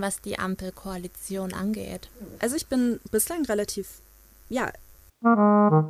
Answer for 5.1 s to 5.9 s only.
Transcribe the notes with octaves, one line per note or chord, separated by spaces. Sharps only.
A#3
G#3
D#3